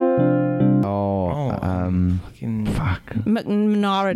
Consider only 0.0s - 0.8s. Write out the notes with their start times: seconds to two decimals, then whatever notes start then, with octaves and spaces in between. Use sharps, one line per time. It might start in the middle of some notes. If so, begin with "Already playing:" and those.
Already playing: C4 F4
0.18 C3 F3 D4
0.60 C3 G3 D4